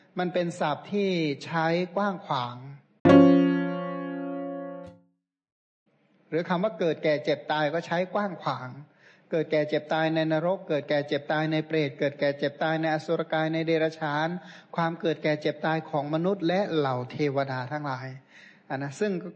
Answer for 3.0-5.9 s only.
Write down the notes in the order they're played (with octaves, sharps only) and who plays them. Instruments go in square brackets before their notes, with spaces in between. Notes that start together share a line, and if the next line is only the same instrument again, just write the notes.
[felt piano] F3 C#4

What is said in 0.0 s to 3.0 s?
มันเป็นศัพท์ที่ใช้กว้างขวาง